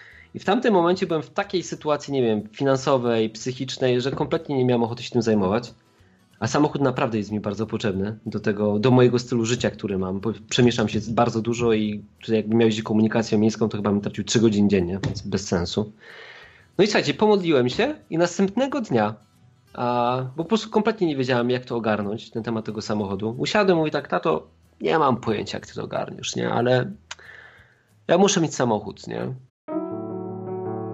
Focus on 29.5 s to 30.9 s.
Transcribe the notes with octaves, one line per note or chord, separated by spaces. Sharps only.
D#4
F#3 E4
A2
F#3
A2
F#3
A2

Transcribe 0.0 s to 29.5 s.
I w tamtym momencie byłem w takiej sytuacji, nie wiem, finansowej, psychicznej, że kompletnie nie miałem ochoty się tym zajmować. A samochód naprawdę jest mi bardzo potrzebny do tego, do mojego stylu życia, który mam. bo Przemieszczam się bardzo dużo i jakbym miał jeździć komunikacją miejską, to chyba bym tracił 3 godziny dziennie, więc bez sensu. No i słuchajcie, pomodliłem się i następnego dnia, a, bo po prostu kompletnie nie wiedziałem, jak to ogarnąć, ten temat tego samochodu. Usiadłem mówię tak, tato, nie mam pojęcia, jak ty to ogarniesz, nie, ale ja muszę mieć samochód, nie.